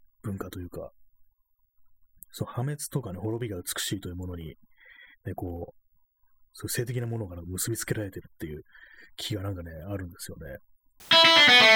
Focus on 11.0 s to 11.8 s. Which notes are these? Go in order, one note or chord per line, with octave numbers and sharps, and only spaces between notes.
E4
E4
D4
B3
A3